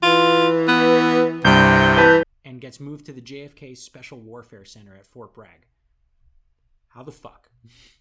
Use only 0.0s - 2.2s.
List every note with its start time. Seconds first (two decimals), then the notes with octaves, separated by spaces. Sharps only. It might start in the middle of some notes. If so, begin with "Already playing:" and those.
0.03 E3 F4
0.68 B3
1.45 C2 G2 C3 G6
1.98 E3 B4 A5 B5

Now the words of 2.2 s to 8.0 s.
and gets moved to the JFK Special Warfare Center at Fort Bragg. How the fuck?